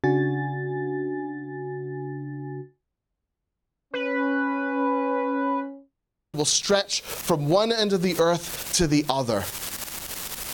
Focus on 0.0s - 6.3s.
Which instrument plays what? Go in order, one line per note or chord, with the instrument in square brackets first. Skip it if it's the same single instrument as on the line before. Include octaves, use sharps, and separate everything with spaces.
[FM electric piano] C#3 D4 F#4 G#5 A6
[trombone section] C#4 [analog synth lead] B4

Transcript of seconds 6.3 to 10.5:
will stretch from one end of the earth to the other.